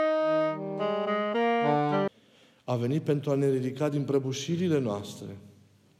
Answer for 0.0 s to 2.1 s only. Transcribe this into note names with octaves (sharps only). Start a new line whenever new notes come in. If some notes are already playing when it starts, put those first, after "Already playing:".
Already playing: D#4
D#3
G3
G#3
G#3
A#3
D3
G3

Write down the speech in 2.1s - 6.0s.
A venit pentru a ne ridica din prăbușirile noastre.